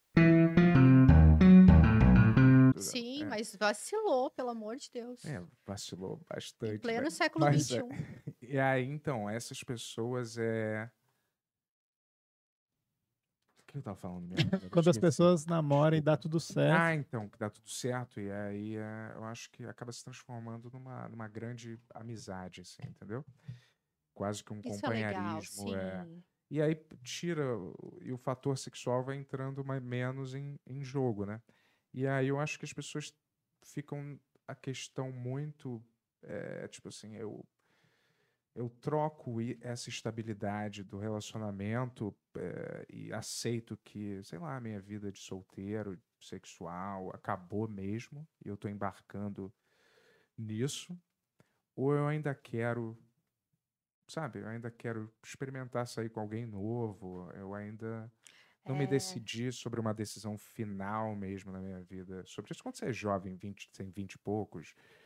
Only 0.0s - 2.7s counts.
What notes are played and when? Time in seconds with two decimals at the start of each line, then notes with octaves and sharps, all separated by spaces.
0.17 E3
0.57 F3
0.75 C3
1.08 D#2
1.41 F#3
1.68 D#2
1.83 A2
2.00 B1
2.15 A2
2.37 C3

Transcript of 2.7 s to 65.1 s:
Sim, é, mas vacilou, pelo amor de Deus. É, vacilou bastante. em pleno né? século Mas, é, XXI. E aí, então, essas pessoas é. O que eu tava falando mesmo? Eu Quando as pessoas namoram e dá tudo certo. Ah, então, que dá tudo certo. E aí é, eu acho que acaba se transformando numa, numa grande amizade, assim, entendeu? Quase que um Isso é legal, companheirismo. sim. é. E aí tira, e o fator sexual vai entrando mais, menos em, em jogo, né? E aí eu acho que as pessoas ficam a questão muito, é, tipo assim, eu, eu troco essa estabilidade do relacionamento é, e aceito que, sei lá, a minha vida de solteiro, sexual, acabou mesmo, e eu tô embarcando nisso, ou eu ainda quero sabe, eu ainda quero experimentar sair com alguém novo, eu ainda não me É. decidi sobre uma decisão final mesmo na minha vida. Sobre isso, quando você é jovem, 20, tem 20 e poucos,